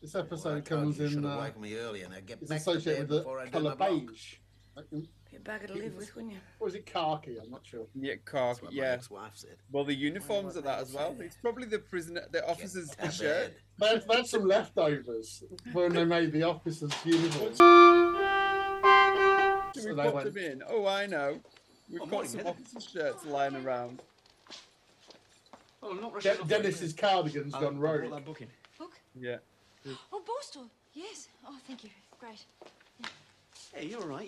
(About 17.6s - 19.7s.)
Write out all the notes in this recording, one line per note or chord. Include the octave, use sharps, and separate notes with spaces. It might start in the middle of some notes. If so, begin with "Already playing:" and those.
Already playing: F4 D6
G4
G4 C6
G4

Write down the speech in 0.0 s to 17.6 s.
This episode Well, comes you, you in. should have Uh, woken me earlier. Now get it's back to associated bed with before I do my colour block. beige. Like, Be a bugger to live with, wouldn't you? Or is it khaki? I'm not sure. Yeah, Cork, what my yeah. ex-wife said. Well, the uniforms are that as well. It's probably the prisoner, the officer's to shirt. bed. They had, they had some leftovers when they made the officers' What uniforms.